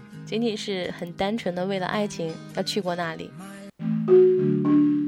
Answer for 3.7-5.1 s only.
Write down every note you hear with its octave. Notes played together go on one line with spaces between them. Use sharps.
E3 A3 C4
F#4
D3 F#3 A3 D4
D4